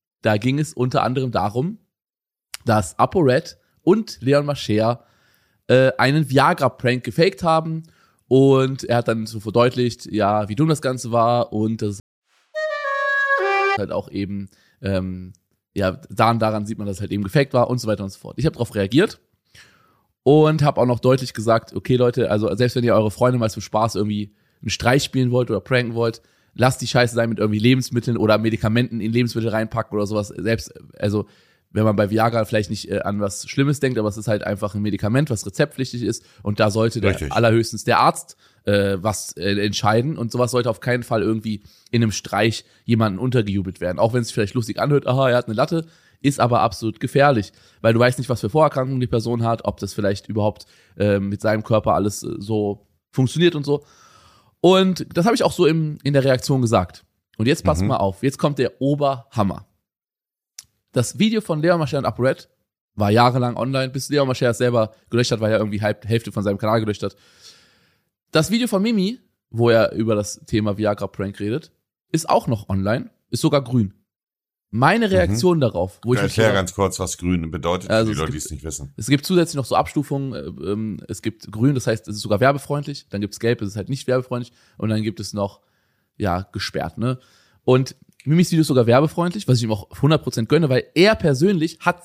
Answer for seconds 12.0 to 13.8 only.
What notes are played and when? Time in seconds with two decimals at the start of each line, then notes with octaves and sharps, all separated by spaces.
12.55 D#5
12.69 D5
12.84 C#5
13.39 F#4
13.43 G4